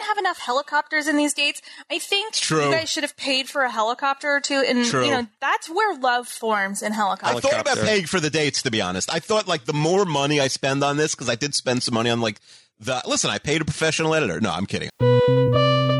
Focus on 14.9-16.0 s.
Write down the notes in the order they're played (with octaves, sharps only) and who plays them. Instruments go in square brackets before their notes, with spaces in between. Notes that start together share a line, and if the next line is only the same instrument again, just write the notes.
[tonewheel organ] B2 [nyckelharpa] B4
[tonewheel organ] C3
B2
[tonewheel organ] C3 [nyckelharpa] D5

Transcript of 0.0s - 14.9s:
have enough helicopters in these dates. I think True. you guys should have paid for a helicopter or two, and True. you know that's where love forms in helicopters. I thought about paying for the dates, to be honest. I thought like the more money I spend on this, because I did spend some money on like the. Listen, I paid a professional editor. No, I'm kidding.